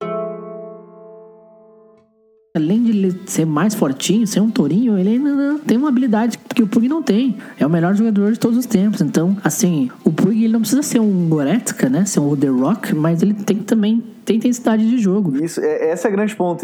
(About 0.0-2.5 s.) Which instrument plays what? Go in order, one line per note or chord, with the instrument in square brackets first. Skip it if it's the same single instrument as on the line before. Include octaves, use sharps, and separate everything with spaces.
[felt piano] F3 G#3 [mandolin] A3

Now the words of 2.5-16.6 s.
Além de ele ser mais fortinho, ser um tourinho, ele ainda tem uma habilidade que o Pug não tem. É o melhor jogador de todos os tempos. Então, assim, o Pug ele não precisa ser um Goretzka, né? Ser um The Rock, mas ele tem que também ter intensidade de jogo. Isso, é, esse é o grande ponto.